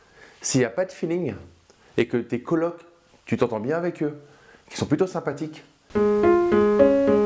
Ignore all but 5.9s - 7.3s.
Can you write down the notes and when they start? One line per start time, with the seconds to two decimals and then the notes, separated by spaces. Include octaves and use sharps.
5.95 G#3
6.23 F4
6.52 G#3
6.79 C#4
7.07 G#3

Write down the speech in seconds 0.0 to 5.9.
S'il n'y a pas de feeling et que tes colocs, tu t'entends bien avec eux, qui sont plutôt sympathiques,